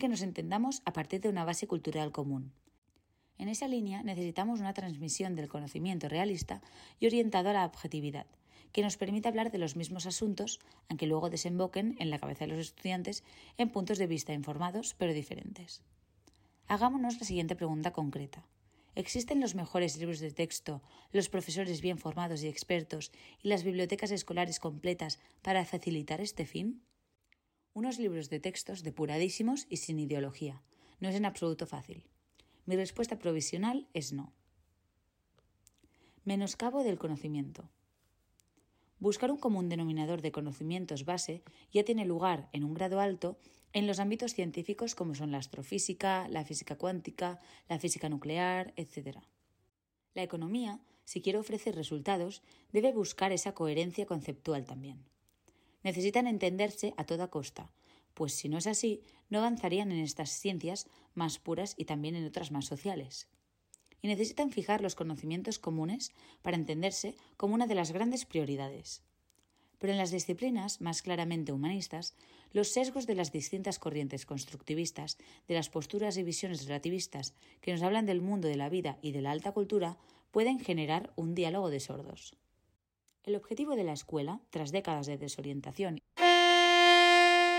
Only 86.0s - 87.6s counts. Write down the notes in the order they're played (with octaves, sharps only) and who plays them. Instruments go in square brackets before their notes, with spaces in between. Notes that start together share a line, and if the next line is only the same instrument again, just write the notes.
[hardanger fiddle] F4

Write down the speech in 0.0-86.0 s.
que nos entendamos a partir de una base cultural común. En esa línea necesitamos una transmisión del conocimiento realista y orientado a la objetividad, que nos permita hablar de los mismos asuntos, aunque luego desemboquen en la cabeza de los estudiantes en puntos de vista informados pero diferentes. Hagámonos la siguiente pregunta concreta. ¿Existen los mejores libros de texto, los profesores bien formados y expertos y las bibliotecas escolares completas para facilitar este fin? Unos libros de textos depuradísimos y sin ideología. No es en absoluto fácil. Mi respuesta provisional es no. Menoscabo del conocimiento. Buscar un común denominador de conocimientos base ya tiene lugar en un grado alto en los ámbitos científicos como son la astrofísica, la física cuántica, la física nuclear, etc. La economía, si quiere ofrecer resultados, debe buscar esa coherencia conceptual también. Necesitan entenderse a toda costa, pues si no es así, no avanzarían en estas ciencias más puras y también en otras más sociales y necesitan fijar los conocimientos comunes para entenderse como una de las grandes prioridades. Pero en las disciplinas más claramente humanistas, los sesgos de las distintas corrientes constructivistas, de las posturas y visiones relativistas que nos hablan del mundo de la vida y de la alta cultura, pueden generar un diálogo de sordos. El objetivo de la escuela, tras décadas de desorientación